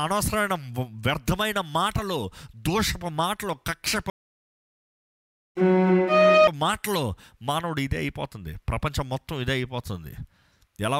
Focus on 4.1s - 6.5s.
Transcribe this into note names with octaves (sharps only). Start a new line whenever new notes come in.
F#3
D#5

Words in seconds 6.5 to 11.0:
మాటలు మానవుడు ఇదే అయిపోతుంది. ప్రపంచం మొత్తం ఇదే అయిపోతుంది. ఎలా